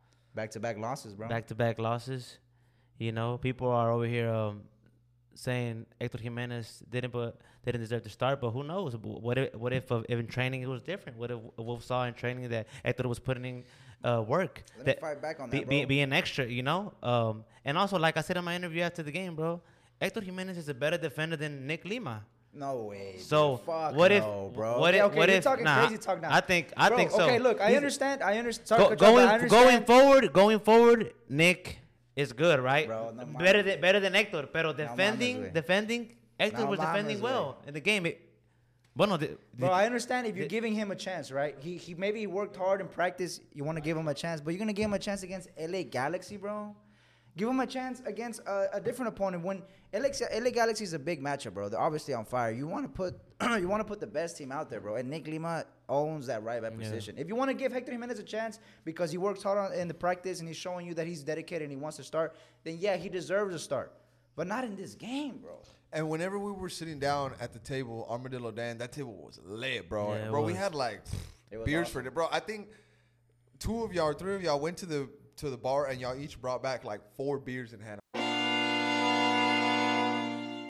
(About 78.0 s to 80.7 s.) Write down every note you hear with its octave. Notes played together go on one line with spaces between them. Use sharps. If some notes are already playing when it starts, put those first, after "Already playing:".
A#2 B3 D4 F5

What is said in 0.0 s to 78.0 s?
back to back losses, bro. back to back losses. You know, people are over here um, saying Hector Jimenez didn't but didn't deserve to start, but who knows? What if what if, uh, in training it was different? What if Wolff saw in training that Hector was putting in uh, work? Let me that fight back on that, be, bro. being extra, you know. Um, and also, like I said in my interview after the game, bro, Hector Jimenez is a better defender than Nick Lima. No way. So. Fuck what if no, bro? what if okay, what you're if talking nah, crazy talk now. I think I Bro, think so. Okay, look, I He's- understand. I understand. Sorry, cut going I understand. going forward, going forward, Nick is good, right? Bro, no better than better than Hector, pero defending güey. defending Hector No was defending well in the game. It, bueno, the, Bro, I understand if you're the- giving him a chance, right? He he maybe he worked hard in practice. You want to give him a chance, but you're gonna give him a chance against LA Galaxy, bro. Give him a chance against a, a different opponent. When LA, LA Galaxy is a big matchup, bro. They're obviously on fire. You want to put you want to put the best team out there, bro. And Nick Lima owns that right back Yeah. position. If you want to give Hector Jimenez a chance because he works hard on, in the practice and he's showing you that he's dedicated and he wants to start, then yeah, he deserves a start. But not in this game, bro. And whenever we were sitting down at the table, Armadillo Den, that table was lit, bro. Yeah, it bro, we had like It beers awesome. for it, bro. I think two of y'all or three of y'all went to the to the bar and y'all each brought back like four beers in hand.